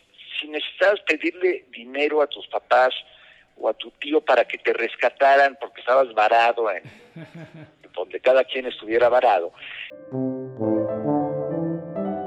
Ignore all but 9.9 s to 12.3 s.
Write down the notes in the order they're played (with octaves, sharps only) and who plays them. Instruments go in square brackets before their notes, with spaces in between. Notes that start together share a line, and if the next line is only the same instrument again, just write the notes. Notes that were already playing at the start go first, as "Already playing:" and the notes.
Already playing: [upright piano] C5 D5
[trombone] C3
A2
[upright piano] C5
D5
E5
[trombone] D3
[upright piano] C5
E5
[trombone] E3 [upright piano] D5
[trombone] G3 [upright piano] E5
[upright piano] F#5